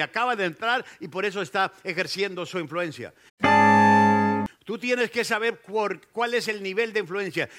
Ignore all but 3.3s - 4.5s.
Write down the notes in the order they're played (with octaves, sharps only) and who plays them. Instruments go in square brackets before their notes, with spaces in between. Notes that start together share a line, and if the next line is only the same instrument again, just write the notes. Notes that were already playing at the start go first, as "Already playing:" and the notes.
[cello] G#2 [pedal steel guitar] C#4 G#4 D5 [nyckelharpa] A5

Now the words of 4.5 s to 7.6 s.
Tú tienes que saber cuál es el nivel de influencia.